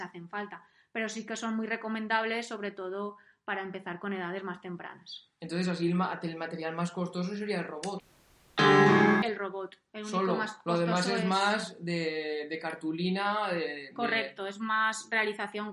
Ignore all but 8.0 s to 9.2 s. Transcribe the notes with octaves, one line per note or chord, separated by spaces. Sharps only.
D3 G3 G#3 G4
A2 F#3